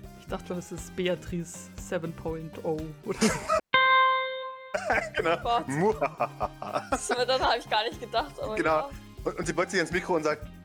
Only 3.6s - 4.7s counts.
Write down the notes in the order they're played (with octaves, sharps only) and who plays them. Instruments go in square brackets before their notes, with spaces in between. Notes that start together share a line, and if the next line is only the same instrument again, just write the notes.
[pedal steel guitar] C5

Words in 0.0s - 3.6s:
Ich dachte, das ist Beatrice 7.0 oder